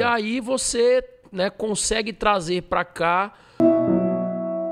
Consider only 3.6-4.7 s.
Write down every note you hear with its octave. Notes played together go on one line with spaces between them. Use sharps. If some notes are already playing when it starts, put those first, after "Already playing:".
Already playing: B2 E4
F#3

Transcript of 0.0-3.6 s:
E aí você né, consegue trazer para cá